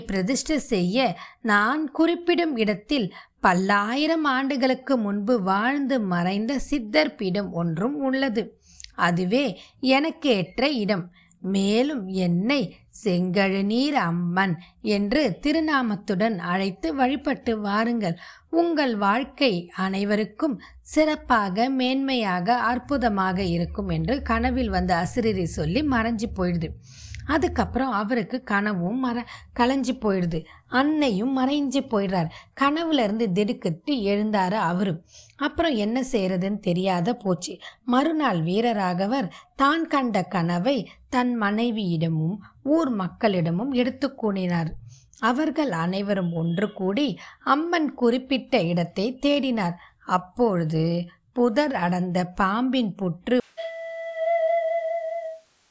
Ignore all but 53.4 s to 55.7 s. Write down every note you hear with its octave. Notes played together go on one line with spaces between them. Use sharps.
E5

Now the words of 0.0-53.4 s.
பிரதிஷ்டை செய்ய நான் குறிப்பிடும் இடத்தில் பல்லாயிரம் ஆண்டுகளுக்கு முன்பு வாழ்ந்து மறைந்த சித்தர் பீடம் ஒன்றும் உள்ளது. அதுவே எனக்கேற்ற இடம். மேலும் என்னை செங்கழுநீர் அம்மன் என்று திருநாமத்துடன் அழைத்து வழிபட்டு வாருங்கள். உங்கள் வாழ்க்கை அனைவருக்கும் சிறப்பாக மேன்மையாக அற்புதமாக இருக்கும் என்று கனவில் வந்த அசிரிரி சொல்லி மறைஞ்சு போயிடுது. அதுக்கப்புறம் அவருக்கு கனவும் மற களைஞ்சி போயிடுது. அன்னையும் மறைஞ்சு போயிடுறார். கனவுல இருந்து திடுக்கிட்டு எழுந்தாரு அவரும் அப்புறம் என்ன செய்யறதுன்னு தெரியாத போச்சு. மறுநாள் வீரராகவர் தான் கண்ட கனவை தன் மனைவியிடமும் ஊர் மக்களிடமும் எடுத்து கூறினார். அவர்கள் அனைவரும் ஒன்று கூடி அம்மன் குறிப்பிட்ட இடத்தை தேடினார். அப்பொழுது புதர் அடர்ந்த பாம்பின் புற்று